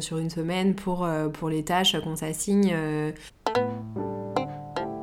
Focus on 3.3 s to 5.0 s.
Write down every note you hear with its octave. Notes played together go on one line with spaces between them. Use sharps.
A3
A2 B3
G3 D4 A4
D3 C4
F3 A3 E4 G4